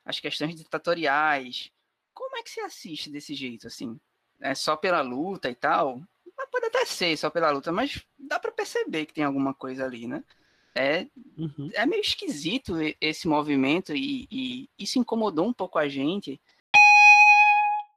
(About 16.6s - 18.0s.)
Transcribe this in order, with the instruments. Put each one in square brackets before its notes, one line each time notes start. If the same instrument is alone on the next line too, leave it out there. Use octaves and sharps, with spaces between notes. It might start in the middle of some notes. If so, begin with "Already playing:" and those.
[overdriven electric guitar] G#5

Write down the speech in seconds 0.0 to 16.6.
As questões ditatoriais, como é que você assiste desse jeito, assim? É só pela luta e tal? Pode até ser só pela luta, mas dá para perceber que tem alguma coisa ali, né? É, uhum. é meio esquisito esse movimento e, e, isso incomodou um pouco a gente.